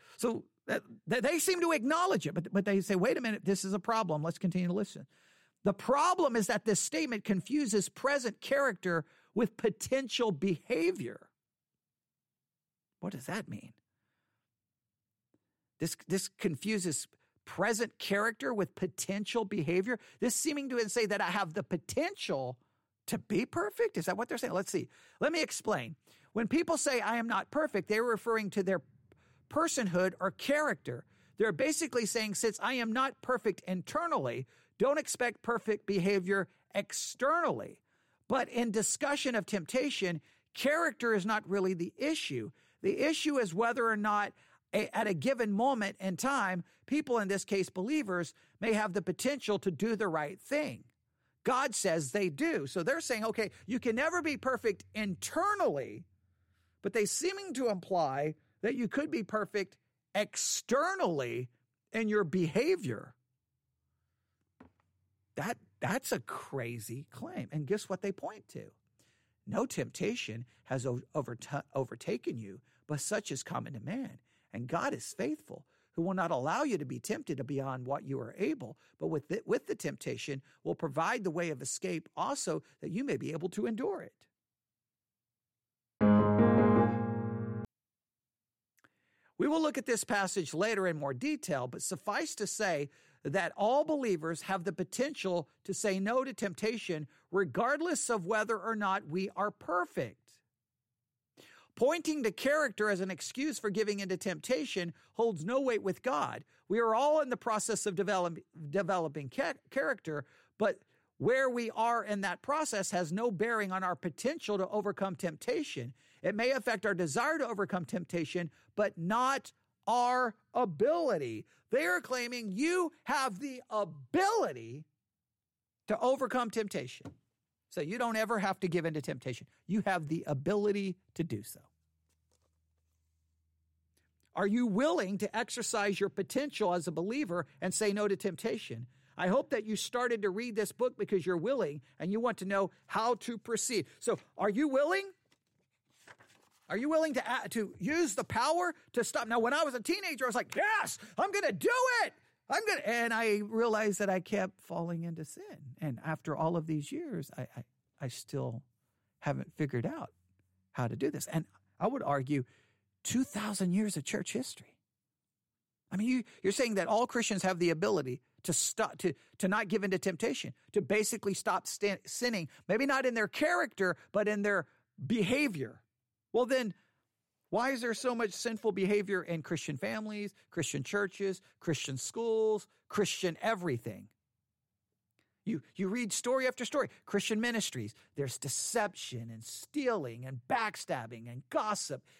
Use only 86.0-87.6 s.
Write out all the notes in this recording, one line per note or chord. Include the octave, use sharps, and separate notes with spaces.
G#2 G#3
G#2 G#3
A#2 A#3
G#2 G#3
A#2 A#3